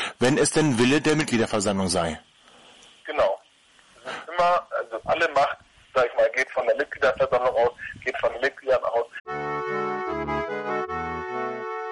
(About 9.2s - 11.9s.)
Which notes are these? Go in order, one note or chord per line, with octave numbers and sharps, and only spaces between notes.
D2 F#4 A4
D3 G#3
D2 E4 G#4
E4 G#4
D3 G#3 G#4 B4
F#4 A4
E2 F#4 A4
B2
A3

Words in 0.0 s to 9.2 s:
wenn es denn Wille der Mitgliederversammlung sei. Genau. Es ist immer, also alle Macht, sag ich mal, geht von der Mitgliederversammlung aus, geht von den Mitgliedern aus.